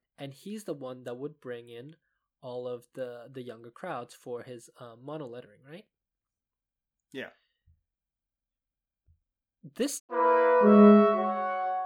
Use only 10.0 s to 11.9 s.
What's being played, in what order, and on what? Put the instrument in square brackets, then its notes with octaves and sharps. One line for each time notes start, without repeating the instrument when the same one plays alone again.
[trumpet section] A#3 E4 B4
[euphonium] G#3 [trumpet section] F#4 C#5 E5
[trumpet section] F#4 C#5 F#5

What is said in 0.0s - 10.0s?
and he's the one that would bring in all of the the younger crowds for his uh, mono lettering, right? Yeah. This